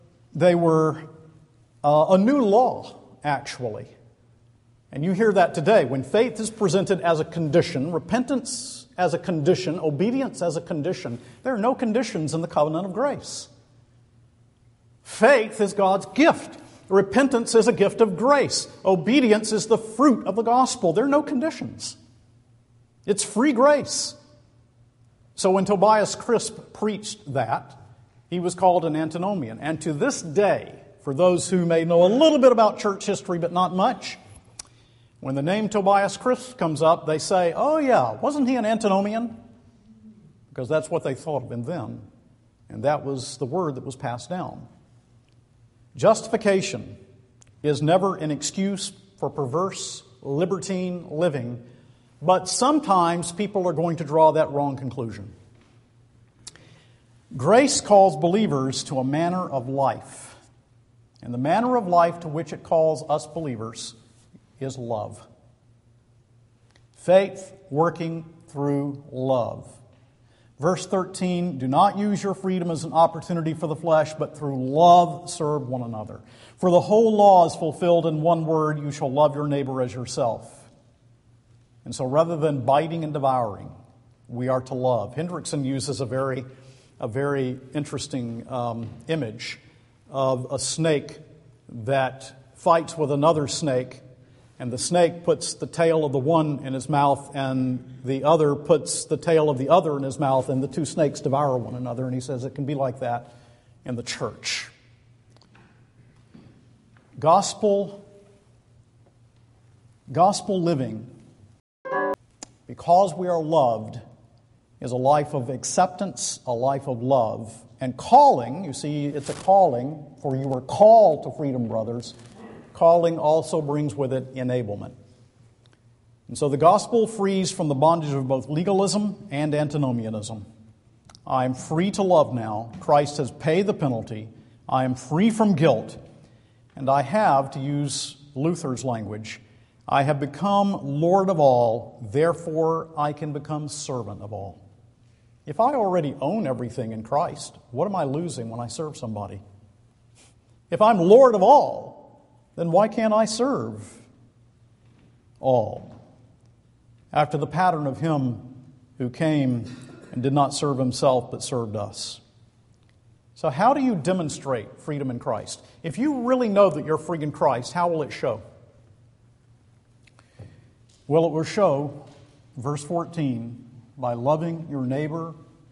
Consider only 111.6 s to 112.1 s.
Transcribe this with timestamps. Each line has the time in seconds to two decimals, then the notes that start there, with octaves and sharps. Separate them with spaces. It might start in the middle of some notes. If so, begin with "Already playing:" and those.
111.85 C5
111.91 G3 B3 D4 B4 C#5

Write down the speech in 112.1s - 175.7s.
because we are loved, is a life of acceptance, a life of love. And calling, you see, it's a calling, for you are called to freedom, brothers. Calling also brings with it enablement. And so the gospel frees from the bondage of both legalism and antinomianism. I am free to love now. Christ has paid the penalty. I am free from guilt. And I have, to use Luther's language, I have become Lord of all, therefore I can become servant of all. If I already own everything in Christ, what am I losing when I serve somebody? If I'm Lord of all, then why can't I serve all? After the pattern of him who came and did not serve himself but served us. So, how do you demonstrate freedom in Christ? If you really know that you're free in Christ, how will it show? Well, it will show, verse 14, by loving your neighbor